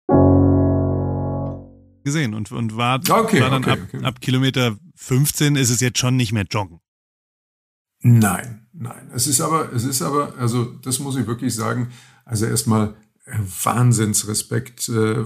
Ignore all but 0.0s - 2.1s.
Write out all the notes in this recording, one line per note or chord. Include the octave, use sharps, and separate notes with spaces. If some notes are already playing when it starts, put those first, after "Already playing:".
F#1 F#2 C#4 F#4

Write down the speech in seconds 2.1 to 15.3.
gesehen und und war, okay, war dann okay, ab, okay. ab Kilometer 15 ist es jetzt schon nicht mehr joggen. Nein, nein. Es ist aber es ist aber also das muss ich wirklich sagen. Also erstmal Wahnsinnsrespekt äh,